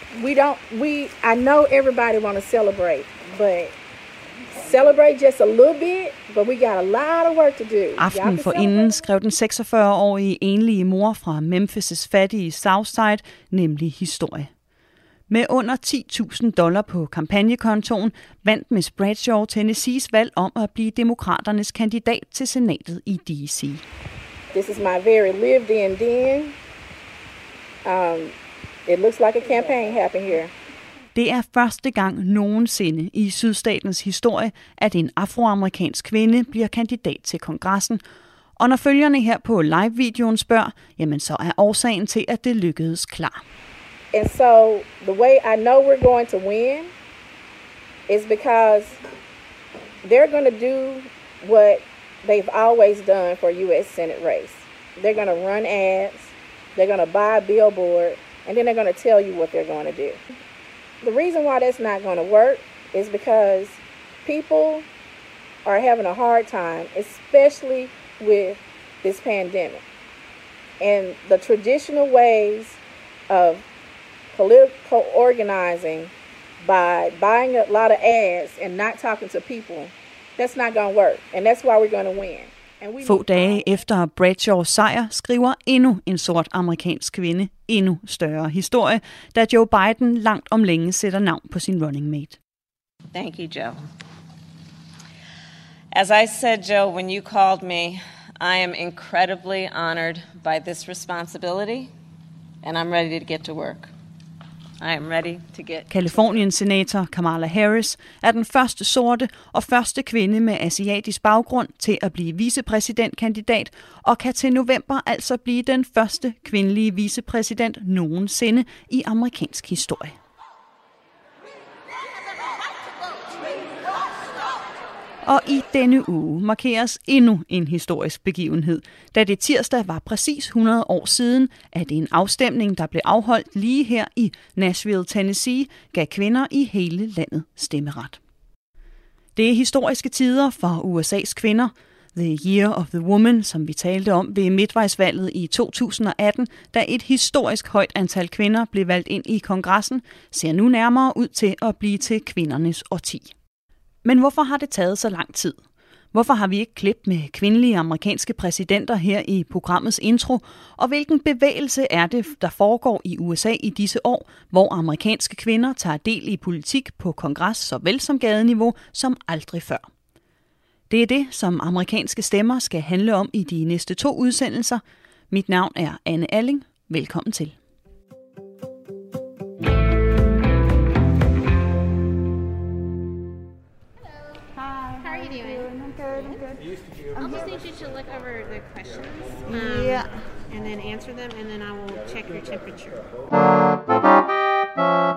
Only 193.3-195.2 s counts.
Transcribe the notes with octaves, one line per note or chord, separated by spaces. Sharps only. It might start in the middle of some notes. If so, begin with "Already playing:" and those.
D3 F#3 A#3 D4
A2 C4 F4 A4
G3 C#4 D#4 F4 G4
G4 D#5 G5
F3 C#4 E5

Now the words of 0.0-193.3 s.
we don't we i know everybody want to celebrate but celebrate just a little bit but we got a lot of work to do can for inden skrev den 46-årige enlige mor fra Memphis' fattige Southside nemlig historie. Med under 10.000 dollar på kampagnekontoen vandt Miss Bradshaw Tennessees valg om at blive demokraternes kandidat til senatet i D.C. this is my very lived in den um it looks like a campaign happened here Det er første gang nogensinde i sydstatens historie, at en afroamerikansk kvinde bliver kandidat til kongressen. Og når følgerne her på live-videoen spørger, jamen så er årsagen til, at det lykkedes klar. And so the way i know we're going to win is because they're going to do what they've always done for U.S. Senate race. They're going to run ads, they're going to buy a billboard, and then they're going to tell you what they're going to do. The reason why that's not going to work is because people are having a hard time, especially with this pandemic. And the traditional ways of political organizing by buying a lot of ads and not talking to people, that's not going to work. And that's why we're going to win. Få dage efter Bradshaws sejr skriver endnu en sort amerikansk kvinde endnu større historie, da Joe Biden langt om længe sætter navn på sin running mate. Thank you, Joe. As I said, Joe, when you called me, I am incredibly honored by this responsibility, and I'm ready to get to work. I am ready to get. Kaliforniens senator Kamala Harris er den første sorte og første kvinde med asiatisk baggrund til at blive vicepræsidentkandidat, og kan til november altså blive den første kvindelige vicepræsident nogensinde i amerikansk historie. Og i denne uge markeres endnu en historisk begivenhed, da det tirsdag var præcis 100 år siden, at en afstemning, der blev afholdt lige her i Nashville, Tennessee, gav kvinder i hele landet stemmeret. Det er historiske tider for USA's kvinder. The Year of the Woman, som vi talte om ved midtvejsvalget i 2018, da et historisk højt antal kvinder blev valgt ind i kongressen, ser nu nærmere ud til at blive til kvindernes årti. Men hvorfor har det taget så lang tid? Hvorfor har vi ikke klip med kvindelige amerikanske præsidenter her i programmets intro? Og hvilken bevægelse er det, der foregår i USA i disse år, hvor amerikanske kvinder tager del i politik på kongres såvel som gadeniveau som aldrig før? Det er det, som amerikanske stemmer skal handle om i de næste to udsendelser. Mit navn er Anne Alling. Velkommen til. You doing? I'm good. I'm good. I'll just need you to look over the questions. um, Yeah. And then answer them, and then I will check your temperature.